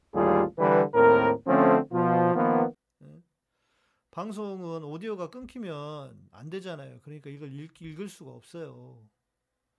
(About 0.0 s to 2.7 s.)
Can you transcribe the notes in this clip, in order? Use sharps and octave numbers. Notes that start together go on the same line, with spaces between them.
A1 D#2 G3 F4 G#4 A4
D3 E3 G3 B4
D#2 A2 C4 A#4
D3 F3 A3 C4 C#4
B2 F3 F4
D#3 F3 A#3 B3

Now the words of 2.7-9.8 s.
예? 방송은 오디오가 끊기면 안 되잖아요. 그러니까 이걸 읽, 읽을 수가 없어요.